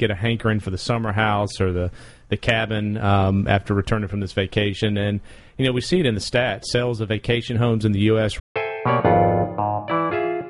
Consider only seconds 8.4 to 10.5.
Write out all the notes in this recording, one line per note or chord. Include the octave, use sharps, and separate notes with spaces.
A4 C5 E5 G5 G#5
B2 A#3 G4 C#5 D5
G#1 F2 B3 F4 F#5
G#2
E3 E4 D5
F4 G#4 E5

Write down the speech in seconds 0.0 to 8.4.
get a hankering for the summer house or the the cabin um, after returning from this vacation, and you know we see it in the stats. Sales of vacation homes in the U.S.